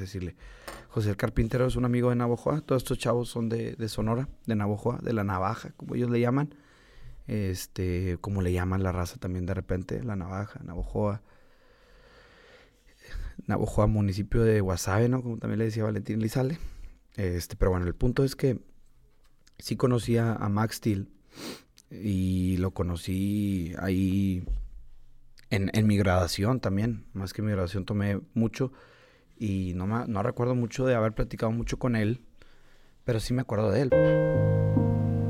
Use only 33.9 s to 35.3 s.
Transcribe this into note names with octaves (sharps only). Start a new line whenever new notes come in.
D#3 C5
G#1
A#3